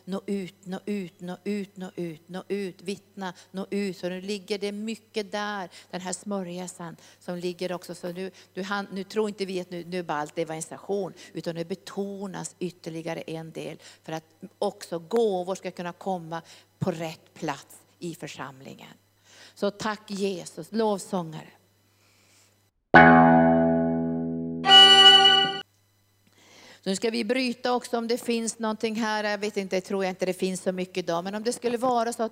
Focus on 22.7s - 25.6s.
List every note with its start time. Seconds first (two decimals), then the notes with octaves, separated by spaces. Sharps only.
22.94 E2 F#5 G#5
24.65 G4 F#6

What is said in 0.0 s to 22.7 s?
Nå ut, nå ut, nå ut, nå ut, nå ut, vittna, nå ut. Så nu ligger det mycket där, den här smörjelsen som ligger också. Så nu, nu, nu tror inte vi att nu, nu är bara allt evangelisation, utan nu betonas ytterligare en del för att också gåvor ska kunna komma på rätt plats i församlingen. Så tack Jesus, lovsångare.